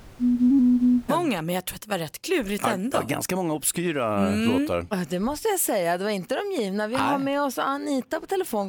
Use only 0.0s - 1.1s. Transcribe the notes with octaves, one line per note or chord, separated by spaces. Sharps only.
B3
B3
C#4
B3
B3